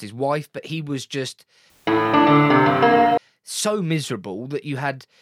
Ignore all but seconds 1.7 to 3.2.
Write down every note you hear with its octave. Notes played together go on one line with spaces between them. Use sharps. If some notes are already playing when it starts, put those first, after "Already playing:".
A2
D4
D3
C3
G2
A#3